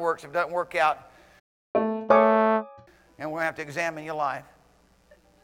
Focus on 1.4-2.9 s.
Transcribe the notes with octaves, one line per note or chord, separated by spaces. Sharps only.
A3
A3 C#5 G#5 D6 D#6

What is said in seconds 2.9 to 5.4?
and we're going to have to examine your life.